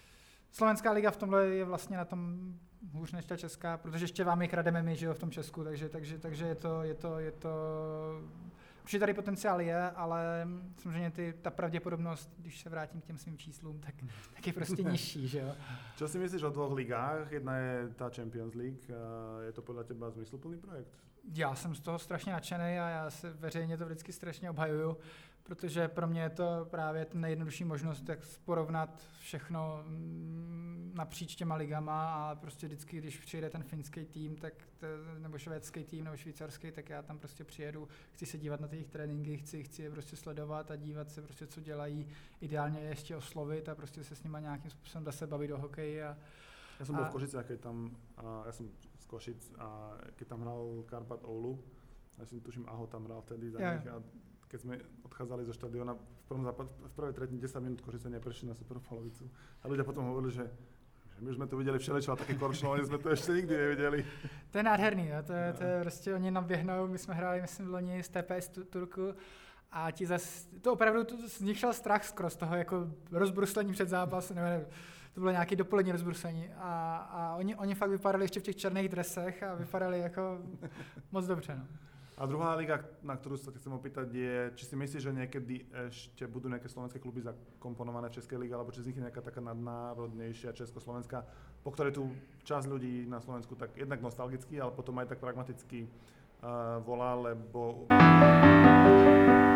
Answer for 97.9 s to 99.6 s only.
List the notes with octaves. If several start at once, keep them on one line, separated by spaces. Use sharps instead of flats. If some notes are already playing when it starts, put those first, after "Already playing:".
Already playing: G2 B3
E3
D4
G2
B3
G3
D4
B3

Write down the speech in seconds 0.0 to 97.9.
Slovenská liga v tomhle je vlastně na tom hůř než ta česká, protože ještě vám je krademe my, že jo, v tom Česku, takže, takže, takže je to, je to, je to Určitě tady potenciál je, ale samozřejmě ty, ta pravděpodobnost, když se vrátím k těm svým číslům, tak, tak je prostě nižší, že jo. Co si myslíš o dvou ligách? Jedna je ta Champions League. Je to podle teba zmysluplný projekt? Já jsem z toho strašně nadšený a já se veřejně to vždycky strašně obhajuju protože pro mě je to právě ten nejjednodušší možnost, jak porovnat všechno mm, napříč těma ligama a prostě vždycky, když přijede ten finský tým, tak to, nebo švédský tým, nebo švýcarský, tak já tam prostě přijedu, chci se dívat na jejich tréninky, chci, chci je prostě sledovat a dívat se prostě, co dělají, ideálně je ještě oslovit a prostě se s nimi nějakým způsobem zase bavit do hokeji a, já jsem byl a... v Košicích, keď tam, a já jsem z Košic a keď tam hrál Karpat Oulu, já si tuším Aho tam hrál vtedy za nich a keď sme odchádzali zo štadiona, v, prvom západ, v prvej tretine 10 minút Košice neprešli na super polovicu. A ľudia potom hovorili, že my už jsme to viděli všeličo a taky korčno, ale jsme to ještě nikdy neviděli. To je nádherný, jo? To, je, to je prostě, oni naběhnou, my jsme hráli, myslím, v loni z TPS Turku a ti zas, to opravdu to, z nich šel strach skoro z toho jako rozbruslení před zápasem, nebo nevím, to bylo nějaké dopolední rozbruslení a, a oni, oni fakt vypadali ještě v těch černých dresech a vypadali jako moc dobře. No. A druhá liga, na ktorú sa chcem opýtať, je, či si myslíš, že niekedy ešte budú nejaké slovenské kluby zakomponované v Českej lige, alebo či z nich nejaká taká nadnárodnejšia Československá, po ktorej tu časť ľudí na Slovensku tak jednak nostalgicky, ale potom aj tak pragmaticky uh, volá, lebo